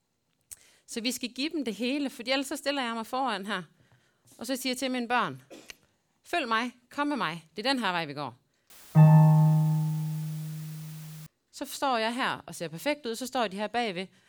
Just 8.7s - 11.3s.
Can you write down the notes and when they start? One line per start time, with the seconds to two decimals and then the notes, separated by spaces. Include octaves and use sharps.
8.95 D#3 A5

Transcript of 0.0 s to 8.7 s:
Så vi skal give dem det hele, for ellers så stiller jeg mig foran her, og så siger jeg til mine børn, følg mig, kom med mig, det er den her vej, vi går.